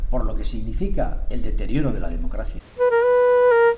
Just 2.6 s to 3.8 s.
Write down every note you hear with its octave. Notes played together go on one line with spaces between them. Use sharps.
B4
A#4
B4
A#4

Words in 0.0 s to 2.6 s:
por lo que significa el deterioro de la democracia